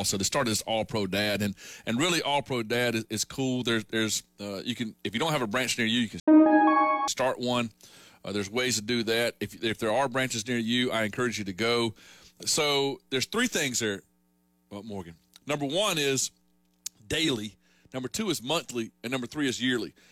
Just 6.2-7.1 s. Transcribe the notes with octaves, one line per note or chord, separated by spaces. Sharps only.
D#4
G#5
C#6